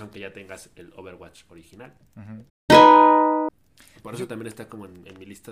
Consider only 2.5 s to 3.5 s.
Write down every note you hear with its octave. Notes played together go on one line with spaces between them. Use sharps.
D#4 B4 G#5